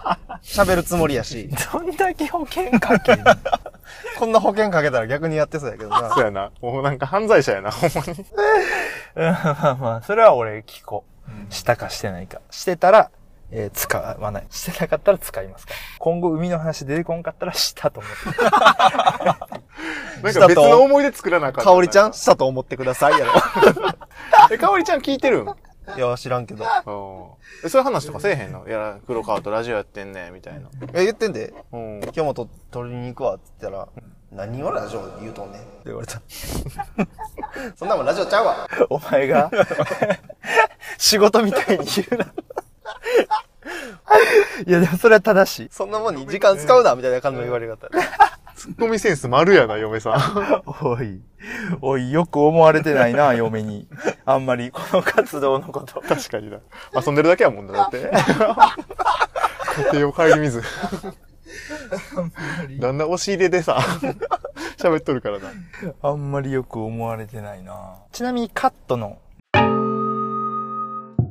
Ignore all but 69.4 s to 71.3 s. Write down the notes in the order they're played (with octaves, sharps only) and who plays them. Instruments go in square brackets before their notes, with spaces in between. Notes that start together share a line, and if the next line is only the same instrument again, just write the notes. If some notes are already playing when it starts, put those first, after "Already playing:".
[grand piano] C3 A3 [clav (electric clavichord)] D5 G#5 A#5 [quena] D#6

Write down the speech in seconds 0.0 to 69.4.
喋るつもりやし。どんだけ保険かけんこんな保険かけたら逆にやってそうやけどな。そうやな。もうなんか犯罪者やな、ほんまに。まあまあ、それは俺聞こう。したかしてないか。してたら、えー使わない。してなかったら使いますから。今後海の話出てこんかったらしたと思って。なんか別の思い出作らなあかった。かおりちゃんしたと思ってくださいやろ。え、かおりちゃん聞いてるん？いや、知らんけど。そういう話とかせえへんの？いや、黒川とラジオやってんねみたいな。え、言ってんで。うん。今日もと取りに行くわって言ったら、何をラジオで言うとんねん？って言われた。そんなもんラジオちゃうわ。お前が、仕事みたいに言うな。いや、でもそれは正しい。そんなもんに時間使うな、みたいな感じの言われ方。ツッコミセンス丸やな、嫁さん。おい、おい、よく思われてないな、 嫁に。あんまり、この活動のこと。確かにな。遊んでるだけやもんな、だって。家庭を顧みず。旦那押し入れでさ、喋っとるからな。あんまりよく思われてないな。ちなみにカットの